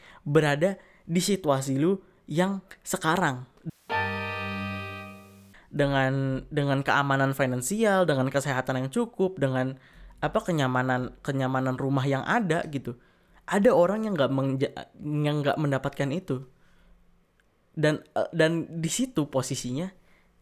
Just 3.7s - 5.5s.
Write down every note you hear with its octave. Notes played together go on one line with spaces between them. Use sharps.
G2 G4 A#4 D#5 A5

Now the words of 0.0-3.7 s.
berada di situasi lu yang sekarang